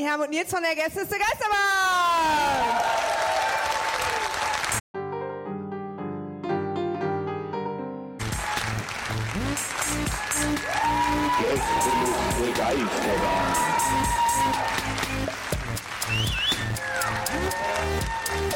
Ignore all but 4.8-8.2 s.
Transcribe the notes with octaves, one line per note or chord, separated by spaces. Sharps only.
G2 D3 G3 G4
A#4
C5
A#4
G2 D#3 G3 G#4
G4
G2 D3 F3 G#4
F4
G2 D#3 G3 G4
F4
F4
G2 D#3 G3 G4
G#4
G2 D3 G3 A#4
A#4
C4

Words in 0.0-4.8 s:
Herm und Nils von der Gästeliste Geisterbahn!